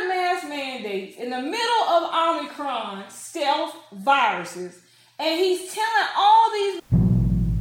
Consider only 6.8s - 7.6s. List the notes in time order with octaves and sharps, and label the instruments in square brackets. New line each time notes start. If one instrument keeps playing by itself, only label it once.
[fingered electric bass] A1 B2 E3 F#3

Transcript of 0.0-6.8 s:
of the mask mandates in the middle of Omicron stealth viruses. And he's telling all these